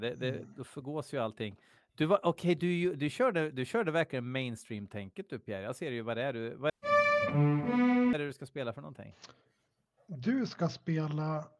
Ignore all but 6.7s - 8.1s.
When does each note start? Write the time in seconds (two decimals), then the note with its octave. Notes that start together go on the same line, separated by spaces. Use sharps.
6.85 D5
7.31 D3
7.67 B3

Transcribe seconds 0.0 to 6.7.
det, det då förgås ju allting. Du okej, okay, du, du, körde, du körde verkligen mainstream-tänket du Pierre. Jag ser ju vad det är du, vad